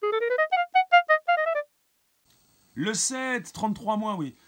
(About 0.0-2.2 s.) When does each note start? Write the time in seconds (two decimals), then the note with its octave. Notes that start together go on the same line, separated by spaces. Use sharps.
0.03 G#4
0.12 A4
0.21 A#4
0.29 B4
0.38 D#5
0.52 F#5
0.57 F5
0.75 F#5
0.93 F5
1.09 D#5
1.28 F5
1.37 D#5
1.46 E5
1.55 D5